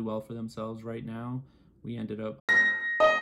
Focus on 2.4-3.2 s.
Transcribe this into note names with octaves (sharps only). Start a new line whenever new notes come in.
A#6
D#5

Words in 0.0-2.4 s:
well for themselves right now. We ended up